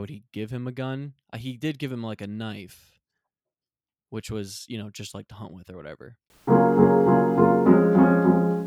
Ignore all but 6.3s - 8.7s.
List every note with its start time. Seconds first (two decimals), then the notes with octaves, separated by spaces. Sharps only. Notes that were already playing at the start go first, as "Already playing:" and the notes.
6.47 C#3 F#3 A#3 F4 G#4
6.77 C#3 F#3 A#3 F4 G#4
7.06 C#3 F#3 A#3 F4 G#4
7.36 C#3 F#3 A#3 F4 G#4
7.65 F3 G#3 C#4
7.95 F3 G#3 C#4
8.24 F3 G#3 C#4